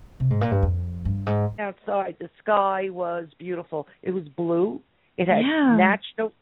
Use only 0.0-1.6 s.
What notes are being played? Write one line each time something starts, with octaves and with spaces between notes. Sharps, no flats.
C3
G#2
A#2
G2
F2
G2
G#2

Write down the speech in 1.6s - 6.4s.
outside. The sky was beautiful. It was blue. It had Yeah. natural